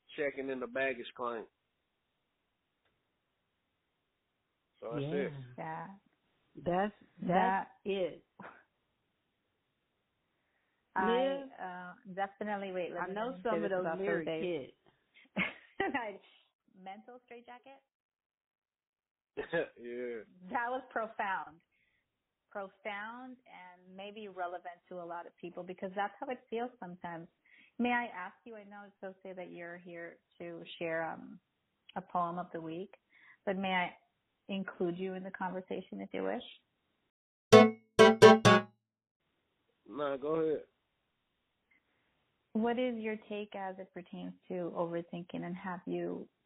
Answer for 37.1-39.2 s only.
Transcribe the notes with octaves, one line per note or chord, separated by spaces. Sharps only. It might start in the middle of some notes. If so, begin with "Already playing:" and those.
A3 B3
G3 A3
G3 A3
F#3 G#3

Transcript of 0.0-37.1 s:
checking in the baggage claim. So that's yeah. it. Yeah. That's that's That- it. I uh, definitely wait. Let I me know say some of those about lyric days. kids. Mental straitjacket. yeah. That was profound, profound, and maybe relevant to a lot of people because that's how it feels sometimes. May I ask you? I know it's okay that you're here to share um, a poem of the week, but may I include you in the conversation if you wish?